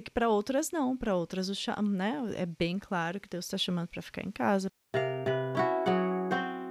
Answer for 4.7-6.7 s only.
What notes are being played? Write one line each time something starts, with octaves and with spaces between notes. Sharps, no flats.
C3 A#4 F5
C3 B4
C#4 E4 F#4
F#3 F#4 G#4 F#5
C4 F#4 C5